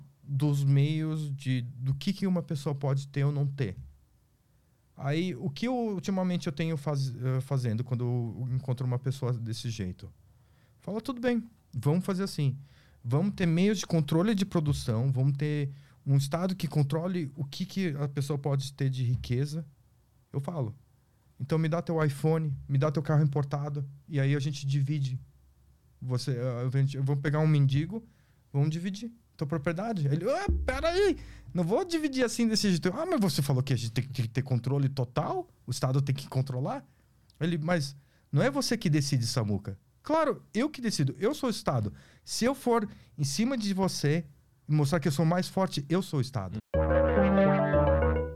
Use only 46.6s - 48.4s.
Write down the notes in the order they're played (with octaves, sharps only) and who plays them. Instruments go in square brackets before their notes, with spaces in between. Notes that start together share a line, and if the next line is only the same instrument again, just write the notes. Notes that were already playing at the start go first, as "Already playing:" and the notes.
[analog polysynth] D#2 [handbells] C#5
[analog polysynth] D#2 [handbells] C5
[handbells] C#5
[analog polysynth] D#2
[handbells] B4
[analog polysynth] G3 [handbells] C5
[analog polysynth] G3
[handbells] D5
[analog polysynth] D3
[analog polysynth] D3 [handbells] E5
[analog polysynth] D#2 [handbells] D5
[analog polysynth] D#2 [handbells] C#5
[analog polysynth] D#2 [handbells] B4
[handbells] B4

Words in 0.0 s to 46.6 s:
dos meios de do que, que uma pessoa pode ter ou não ter. Aí, o que eu, ultimamente eu tenho faz, uh, fazendo quando eu encontro uma pessoa desse jeito? Fala, tudo bem, vamos fazer assim. Vamos ter meios de controle de produção, vamos ter um Estado que controle o que, que a pessoa pode ter de riqueza. Eu falo. Então me dá teu iPhone, me dá teu carro importado, e aí a gente divide. Você, vamos pegar um mendigo, vamos dividir tua propriedade. Ele, ah, peraí, não vou dividir assim desse jeito. Ah, mas você falou que a gente tem que ter controle total? O Estado tem que controlar? Ele, mas não é você que decide, Samuca. Claro, eu que decido. Eu sou o Estado. Se eu for em cima de você e mostrar que eu sou mais forte, eu sou o Estado.